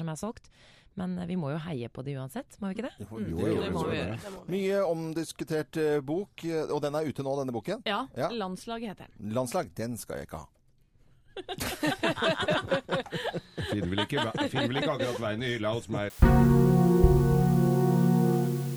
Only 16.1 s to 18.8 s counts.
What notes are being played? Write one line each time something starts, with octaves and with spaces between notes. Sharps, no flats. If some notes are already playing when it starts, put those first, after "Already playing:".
C#3 F3 A#3 F#4
C#3